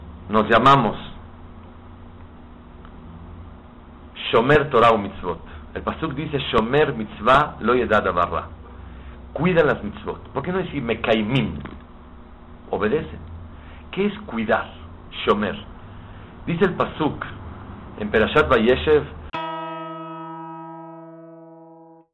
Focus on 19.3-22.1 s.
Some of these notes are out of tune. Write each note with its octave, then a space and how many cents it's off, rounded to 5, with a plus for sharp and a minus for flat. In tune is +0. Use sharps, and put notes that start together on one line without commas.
E3 +0 D#4 +45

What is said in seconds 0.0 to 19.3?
nos llamamos Shomer Torah u Mitzvot. El Pasuk dice Shomer Mitzvah lo yedad barra. Cuidan las mitzvot. ¿Por qué no decir Mekaimim? Obedecen. ¿Qué es cuidar? Shomer. Dice el Pasuk en Perashat Vayeshev,